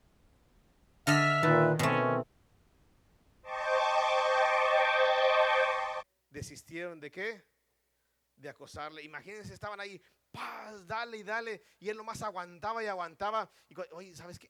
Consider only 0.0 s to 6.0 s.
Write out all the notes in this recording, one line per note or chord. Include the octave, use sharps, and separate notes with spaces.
D3 A4 D#5 E5 F6 B6
A#2 D#3 B4 A5
B2 A3 C4 C#4
C5 D#5 G5 A5 C#6 D6